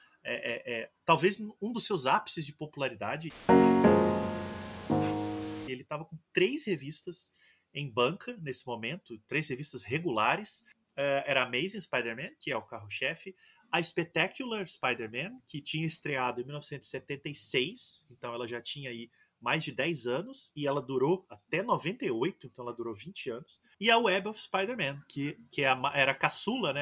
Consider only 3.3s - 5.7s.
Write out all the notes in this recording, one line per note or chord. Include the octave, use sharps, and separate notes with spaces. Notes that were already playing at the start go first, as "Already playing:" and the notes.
F#2 C#3 F#3 A#3
F3 G#3
G#2 D#3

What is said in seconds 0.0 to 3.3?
é, é, é, talvez um dos seus ápices de popularidade.